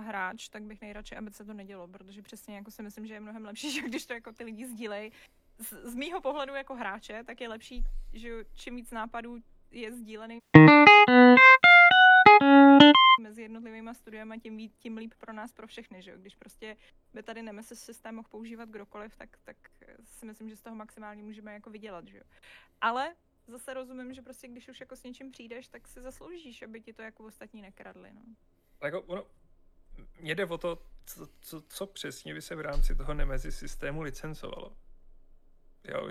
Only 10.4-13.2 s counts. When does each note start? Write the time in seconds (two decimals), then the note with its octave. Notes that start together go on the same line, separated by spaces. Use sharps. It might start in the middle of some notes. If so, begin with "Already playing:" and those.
10.55 D#3
10.68 D4
10.87 G#4
11.08 B3
11.37 C5
11.64 F5
11.91 F#5
12.26 G#4
12.41 C#4
12.80 D4
12.95 C6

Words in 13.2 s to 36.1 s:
mezi jednotlivými studiemi, tím, tím líp pro nás, pro všechny, že jo? Když prostě by tady Nemesis systém mohl používat kdokoliv, tak, tak si myslím, že z toho maximálně můžeme jako vydělat, že jo? Ale zase rozumím, že prostě když už jako s něčím přijdeš, tak si zasloužíš, aby ti to jako ostatní nekradli, no. Jako ono, mě jde o to, co, co, co přesně by se v rámci toho Nemesis systému licencovalo. Jo,